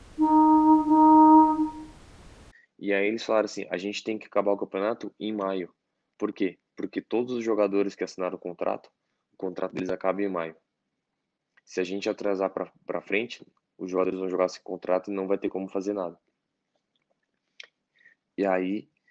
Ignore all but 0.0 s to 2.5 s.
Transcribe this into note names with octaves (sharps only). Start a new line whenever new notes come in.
D#4
D#4